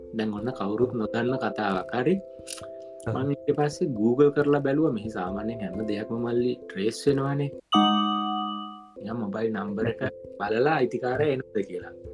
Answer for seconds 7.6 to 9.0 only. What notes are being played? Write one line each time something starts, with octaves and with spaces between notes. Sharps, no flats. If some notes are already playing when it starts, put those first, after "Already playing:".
G#3 D#4 F#5 D6 D#6 F#7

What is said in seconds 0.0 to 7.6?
දැන් ඔන්න කවුරුත් නොදන්න කතාවක්. හරි මට පස්සේ Google කරලා බැලුව මෙහි සාමාන්‍යෙන් හැම දෙයක්ම මල්ලි ට්‍රේස් වෙනවානේ.